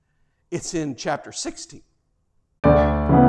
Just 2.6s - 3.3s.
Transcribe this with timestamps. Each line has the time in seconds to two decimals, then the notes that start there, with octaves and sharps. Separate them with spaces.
2.64 D2 D5
3.09 C#3 E3 B3